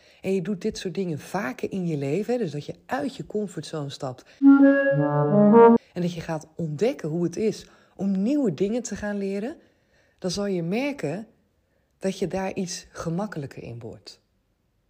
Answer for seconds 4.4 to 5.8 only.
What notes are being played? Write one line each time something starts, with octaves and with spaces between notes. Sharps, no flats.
C#4
C#5
D3
G#3
A#3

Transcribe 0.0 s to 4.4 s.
en je doet dit soort dingen vaker in je leven, dus dat je uit je comfortzone stapt